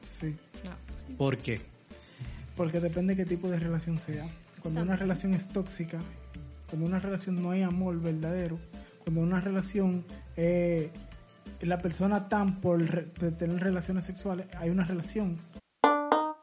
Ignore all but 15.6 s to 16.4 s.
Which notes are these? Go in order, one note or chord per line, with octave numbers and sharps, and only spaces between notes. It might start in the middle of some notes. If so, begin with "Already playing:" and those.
D4
D#4